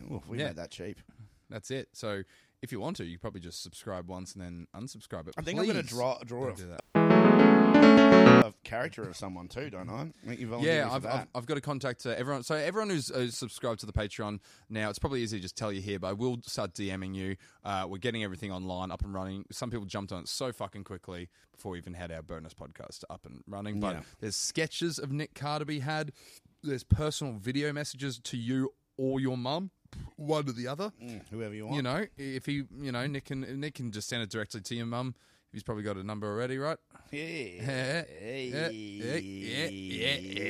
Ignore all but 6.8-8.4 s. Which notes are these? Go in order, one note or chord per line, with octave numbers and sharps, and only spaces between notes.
E3 G#3
F#3 A3
G#3 B3
A3 C#4
D4
A3 C#4
A3 C#4
F#3 A3
B2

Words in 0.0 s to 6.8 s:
Oof, we Yeah. made that cheap. That's it. So if you want to, you probably just subscribe once and then unsubscribe it. I think I'm going to draw draw don't do that.